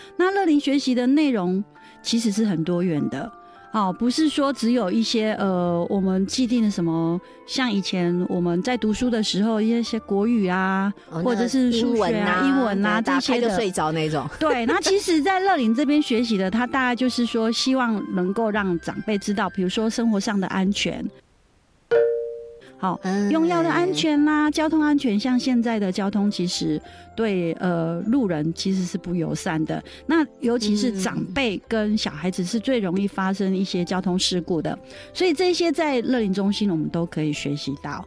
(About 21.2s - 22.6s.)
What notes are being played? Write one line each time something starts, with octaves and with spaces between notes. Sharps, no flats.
A#4 D5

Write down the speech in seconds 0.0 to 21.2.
那乐龄学习的内容其实是很多元的。哦，不是说只有一些呃，我们既定的什么，像以前我们在读书的时候，一些国语啊，或者是数学啊、英文啊这些的，睡着那种。对，那其实，在乐龄这边学习的，他大概就是说，希望能够让长辈知道，比如说生活上的安全，